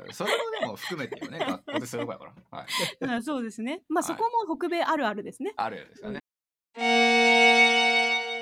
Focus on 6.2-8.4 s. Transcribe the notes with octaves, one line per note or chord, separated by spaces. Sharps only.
A#3 F#5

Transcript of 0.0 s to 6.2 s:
それもでも含めてよね。学校でそういうことだから。はい。あそうですね。まあ、はいそこも北米あるあるですね。あるですよね。